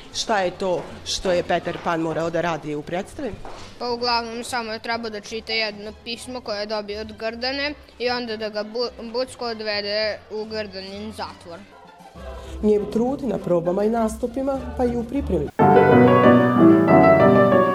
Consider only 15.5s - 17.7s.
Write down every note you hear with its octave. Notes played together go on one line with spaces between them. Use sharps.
G2 D3 F#3 A4
B4
B2 F#3 B4
C#5
B2 F#3 D5
A2 E3 G3
F#2 D3 F#3 E5
E5
B2 G3 D5
D5
F#3 C#5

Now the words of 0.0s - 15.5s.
Šta je to što je Petar Pan morao da radi u predstavi? Pa uglavnom samo je trebao da čita jedno pismo koje je dobio od Grdane i onda da ga Bucko odvede u Grdanin zatvor. Njev trud na probama i nastupima, pa i u pripremi